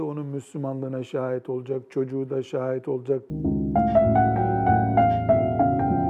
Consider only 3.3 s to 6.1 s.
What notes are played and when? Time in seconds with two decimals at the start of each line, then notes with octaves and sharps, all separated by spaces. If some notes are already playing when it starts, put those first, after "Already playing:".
Already playing: C#2 C3 D#3
3.44 C#2
3.75 A2 F5
3.95 E5
4.05 A1
4.15 F#5
4.36 F#3 G5
4.66 A1 F#5
4.97 E2 F5
5.29 E1 E5
5.59 C#3 F5
5.79 G5
5.90 F3